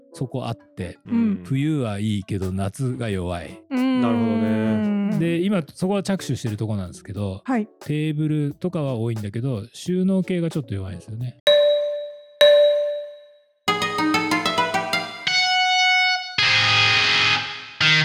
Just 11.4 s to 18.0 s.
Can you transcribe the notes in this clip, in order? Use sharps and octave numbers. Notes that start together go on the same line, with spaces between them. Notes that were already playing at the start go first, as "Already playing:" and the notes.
D5
D5
G#4
D#5
D#4
A4
F4
E5
B4
G4
F5
F#5
C4 G#4
D#3